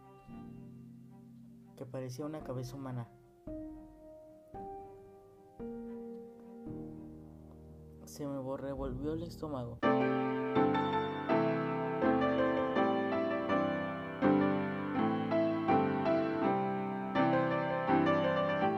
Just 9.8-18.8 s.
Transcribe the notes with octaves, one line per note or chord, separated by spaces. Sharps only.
C3 A3 C4 D5
G4 G5
G2 D3 C4 A4 A5
A4 A5
A4 A5
C3 E3 A3 E4 E5
E2 C3 A3 C4 C5
D5
C5
C5
A2 G3 C4 D5
E4 E5
D5
G2 E3 C4 D5
G2 D3 G3 C4 C5
D5
A2 E3 C4
E4 E5
G2 D3 A3 C4 G4 G5
E4 E5
C3 G3 C4
C3 E3 C4 D5
C5
D5
C5
G2 E3 G3 C4 G4 G5
D5
C5
D5
D5
A2 G4 G5